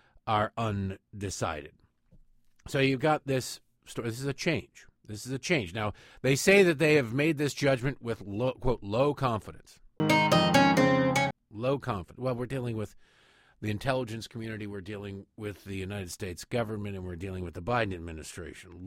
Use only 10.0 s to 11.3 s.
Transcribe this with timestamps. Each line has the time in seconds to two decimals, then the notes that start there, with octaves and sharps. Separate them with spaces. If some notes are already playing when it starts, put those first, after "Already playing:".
Already playing: G#2 D#3
10.10 D#4
10.32 F2 D#4
10.54 C#4
10.77 C#3 C4
11.16 C#4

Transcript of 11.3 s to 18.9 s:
Low confidence. Well, we're dealing with the intelligence community, we're dealing with the United States government, and we're dealing with the Biden administration.